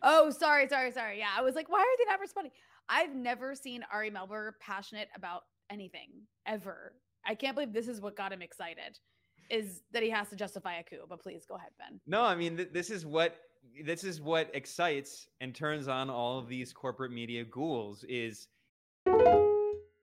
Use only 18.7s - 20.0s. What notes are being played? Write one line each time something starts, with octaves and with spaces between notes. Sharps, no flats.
F#4
A4
B4
F5
G#4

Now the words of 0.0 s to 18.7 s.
Oh, sorry, sorry, sorry. Yeah, I was like, why are they not responding? I've never seen Ari Melber passionate about anything ever. I can't believe this is what got him excited. Is that he has to justify a coup? But please go ahead, Ben. No, I mean, th- this is what this is what excites and turns on all of these corporate media ghouls is